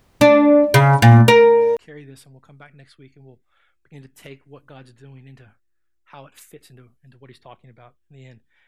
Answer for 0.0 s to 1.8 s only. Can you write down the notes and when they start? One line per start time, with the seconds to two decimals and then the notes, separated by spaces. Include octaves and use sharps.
0.21 D4
0.74 C#3
1.02 A#2
1.28 A#4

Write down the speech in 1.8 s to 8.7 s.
carry this, and we'll come back next week and we'll begin to take what God's doing into how it fits into, into what he's talking about in the end.